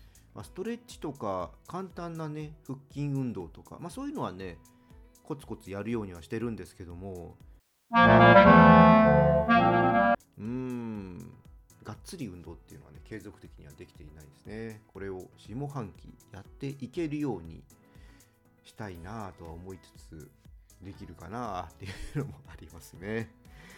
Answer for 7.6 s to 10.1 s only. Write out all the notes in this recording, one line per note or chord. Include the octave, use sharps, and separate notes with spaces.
C2 A#2 F3 A#3
A3
G3 A#3
G3
E2 E3 F3 A3
D2 D3 F3
C2 A#2 F3 A#3
C4
A#3
C4
G3 A#3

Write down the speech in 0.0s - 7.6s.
まあ、ストレッチとか簡単なね腹筋運動とか、まあ、そういうのはねコツコツやるようにはしてるんですけども